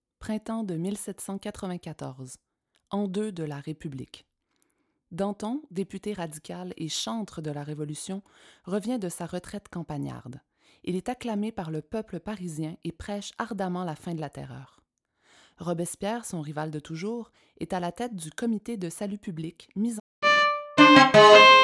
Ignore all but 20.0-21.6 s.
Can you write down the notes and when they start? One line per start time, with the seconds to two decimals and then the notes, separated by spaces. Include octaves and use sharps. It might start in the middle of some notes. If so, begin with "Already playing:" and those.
20.23 D5
20.78 D4 C5
20.96 C4
21.14 G#3
21.33 C5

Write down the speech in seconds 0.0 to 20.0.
printemps de 1794, en deux de la République. Danton, député radical et chantre de la Révolution, revient de sa retraite campagnarde. Il est acclamé par le peuple parisien et prêche ardemment la fin de la terreur. Robespierre, son rival de toujours, est à la tête du comité de salut public mis